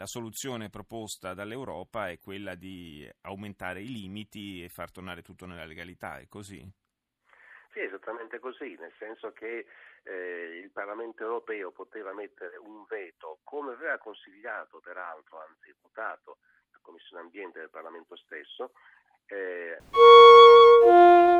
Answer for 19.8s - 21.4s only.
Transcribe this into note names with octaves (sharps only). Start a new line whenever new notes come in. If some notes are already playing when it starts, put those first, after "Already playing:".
A#4 C#6
F4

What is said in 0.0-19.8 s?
soluzione proposta dall'Europa è quella di aumentare i limiti e far tornare tutto nella legalità, è così? Sì, esattamente così, nel senso che eh, il Parlamento europeo poteva mettere un veto, come aveva consigliato peraltro, anzi votato la Commissione Ambiente del Parlamento stesso, eh,